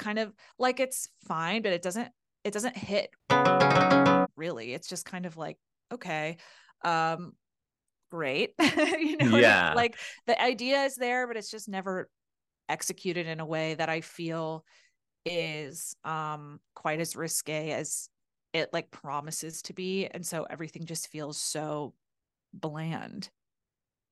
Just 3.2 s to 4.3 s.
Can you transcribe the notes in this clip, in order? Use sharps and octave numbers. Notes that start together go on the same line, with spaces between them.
C#3 B3
F#3
C#3 C#4
D#4
F#3
D#4
C#3 C#4
F#3 B3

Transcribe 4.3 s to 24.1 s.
really. It's just kind of like okay um great. You know Yeah. like the idea is there but it's just never executed in a way that i feel is um quite as risque as it like promises to be. And so everything just feels so bland